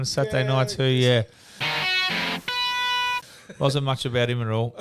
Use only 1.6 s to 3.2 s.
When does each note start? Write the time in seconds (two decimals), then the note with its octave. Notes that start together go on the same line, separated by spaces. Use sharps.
1.62 D3 D#3
1.82 F#4
2.10 F2 A2
2.48 B4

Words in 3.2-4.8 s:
wasn't much about him at all.